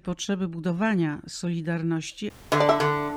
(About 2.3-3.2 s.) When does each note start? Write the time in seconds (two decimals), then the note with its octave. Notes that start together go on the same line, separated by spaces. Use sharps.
2.52 D3 E5
2.60 D5
2.69 E4 E5
2.80 D3